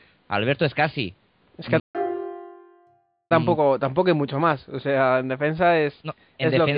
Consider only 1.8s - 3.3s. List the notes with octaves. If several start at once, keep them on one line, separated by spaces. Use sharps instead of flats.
F4 G4